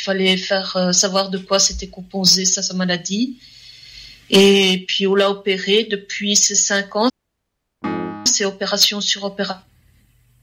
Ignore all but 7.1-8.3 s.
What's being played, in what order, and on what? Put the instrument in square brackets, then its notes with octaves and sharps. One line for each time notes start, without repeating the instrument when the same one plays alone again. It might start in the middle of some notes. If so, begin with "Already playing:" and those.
[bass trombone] F2 [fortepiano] G#2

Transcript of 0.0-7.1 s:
fallait faire savoir de quoi c'était composé sa, sa maladie. Et puis, on l'a opéré depuis ces 5 ans.